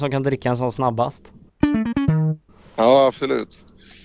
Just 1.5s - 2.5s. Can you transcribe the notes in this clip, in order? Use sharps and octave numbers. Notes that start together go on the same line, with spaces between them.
D4
A3
A#3
C#4
D#3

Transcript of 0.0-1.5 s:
som kan dricka en sån snabbast.